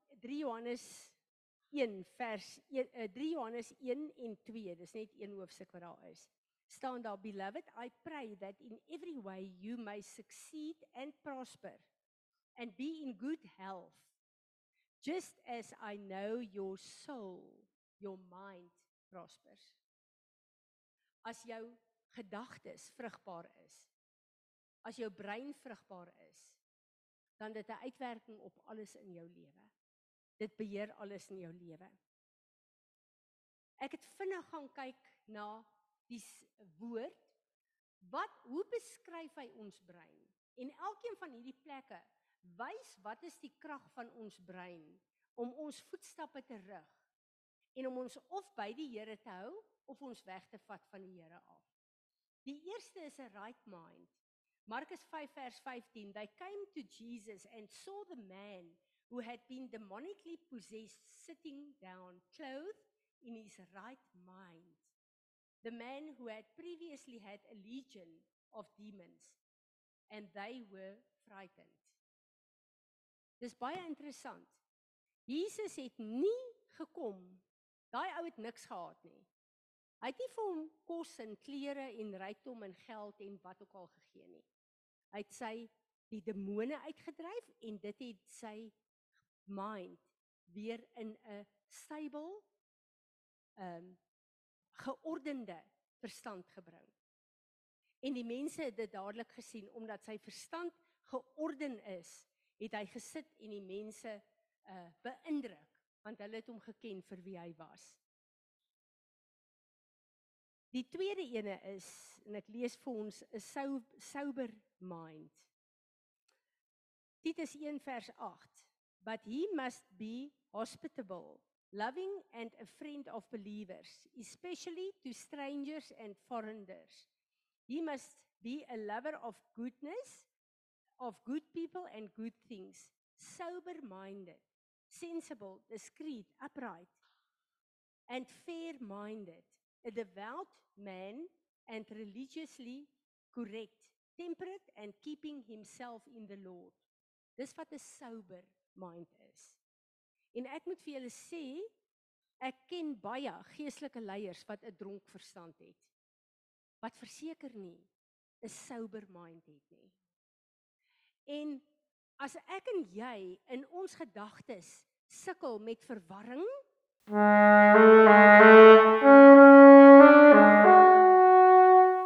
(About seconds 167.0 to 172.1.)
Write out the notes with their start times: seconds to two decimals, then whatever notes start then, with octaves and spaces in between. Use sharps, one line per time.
167.10 G#3
167.74 A3
168.06 G#3
168.40 A3
169.03 C#4
169.36 C#4
170.00 D4
170.33 G#3
170.65 F#4